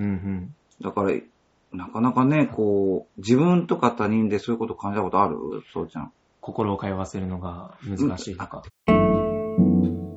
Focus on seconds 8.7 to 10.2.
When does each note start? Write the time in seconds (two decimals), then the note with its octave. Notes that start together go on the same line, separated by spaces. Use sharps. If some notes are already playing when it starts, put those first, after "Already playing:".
8.88 G1 F#2 E3 A3
9.58 F#2 E3 B3 D#4